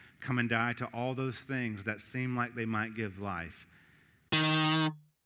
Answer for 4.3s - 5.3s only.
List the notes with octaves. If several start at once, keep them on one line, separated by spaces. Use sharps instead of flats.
D#3